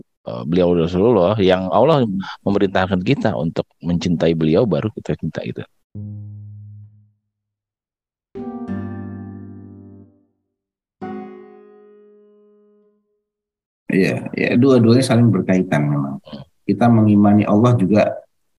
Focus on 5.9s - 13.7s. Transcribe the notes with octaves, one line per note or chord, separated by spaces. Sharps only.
G#2
A#3 B3 G4
G2 G3 F4
G#3 C4 F#4 F#5